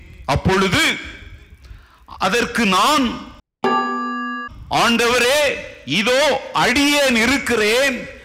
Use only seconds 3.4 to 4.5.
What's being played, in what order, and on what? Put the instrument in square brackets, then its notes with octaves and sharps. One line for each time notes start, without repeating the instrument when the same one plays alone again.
[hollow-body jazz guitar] B3 [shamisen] G4 A4 [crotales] D6 G#6